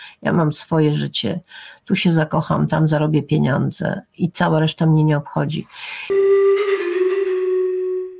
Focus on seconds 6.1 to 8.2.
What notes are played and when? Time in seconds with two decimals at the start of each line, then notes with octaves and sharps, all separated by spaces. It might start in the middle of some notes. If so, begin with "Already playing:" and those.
Already playing: G4
6.56 G#4
6.67 G4
6.79 F4
6.91 F#4
7.09 G4
7.25 F#4